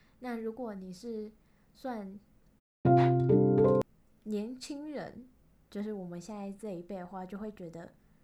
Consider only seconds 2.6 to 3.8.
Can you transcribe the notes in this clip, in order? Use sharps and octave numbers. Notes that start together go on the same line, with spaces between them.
C3 F4 F5
G3 D4 A4
A4
C5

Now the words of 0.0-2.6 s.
那如果你是算